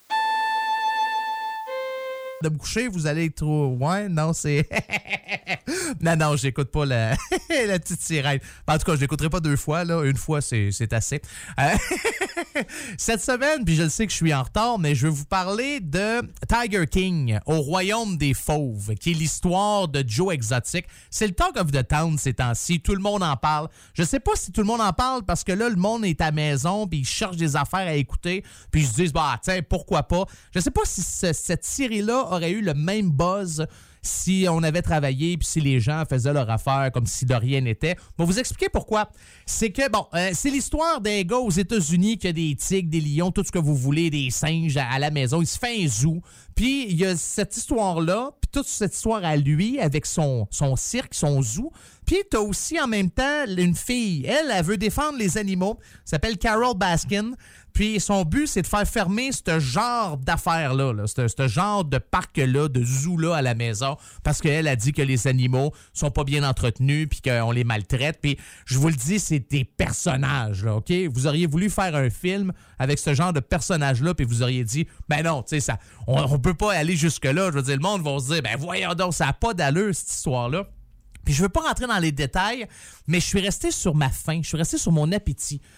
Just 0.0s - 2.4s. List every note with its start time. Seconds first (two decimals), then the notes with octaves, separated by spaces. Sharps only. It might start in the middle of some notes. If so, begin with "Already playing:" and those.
0.10 A5
1.67 C5